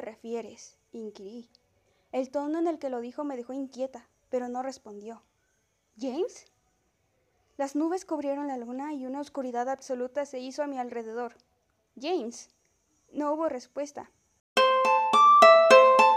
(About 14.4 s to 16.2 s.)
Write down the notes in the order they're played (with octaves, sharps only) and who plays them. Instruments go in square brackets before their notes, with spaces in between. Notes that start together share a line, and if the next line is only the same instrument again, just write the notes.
[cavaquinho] C5
A5
D6
E5
C5
A5